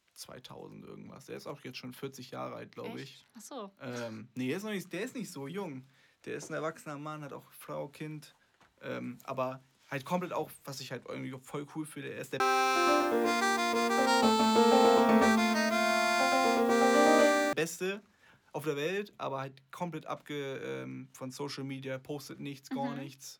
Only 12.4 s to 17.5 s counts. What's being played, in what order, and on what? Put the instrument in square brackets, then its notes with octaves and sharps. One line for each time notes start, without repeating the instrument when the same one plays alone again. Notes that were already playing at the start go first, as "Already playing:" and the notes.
Already playing: [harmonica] C4 [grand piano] G4
[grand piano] F4
D4
D4
A#3
[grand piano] A#3 [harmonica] F4
[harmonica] G4
F4
[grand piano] A#3 [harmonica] F4
[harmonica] G4
[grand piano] C4
[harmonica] A#4
[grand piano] A3 [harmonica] A4
[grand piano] A3
A#3
C4
A#3
A#3
A3
[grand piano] A3 [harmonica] G4
[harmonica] F4
D#4
F4
[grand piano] C4
C4
A#3
A#3
[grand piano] A#3 [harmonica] G4
[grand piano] C4
D4
D#4
D4